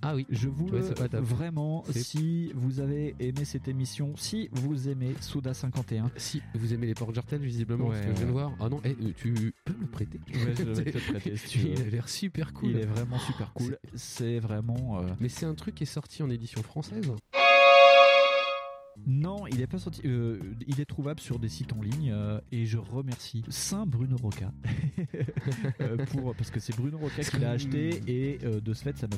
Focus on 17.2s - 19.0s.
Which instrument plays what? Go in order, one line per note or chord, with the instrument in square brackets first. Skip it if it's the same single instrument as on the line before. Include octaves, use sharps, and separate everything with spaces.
[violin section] C#5 F5 C#6 D#6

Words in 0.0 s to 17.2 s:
Ah oui. Je vous Ouais, pas vraiment, C'est- si vous avez aimé cette émission, si vous aimez Souda 51, Si vous aimez les portes jartels visiblement, Ouais, parce que je viens de voir. Ah non, eh, euh, tu peux me le prêter. Ouais, je vais te le prêter, si tu veux. Il a l'air super cool. il est vraiment super cool. C'est vraiment. euh, Mais c'est un truc qui est sorti en édition française.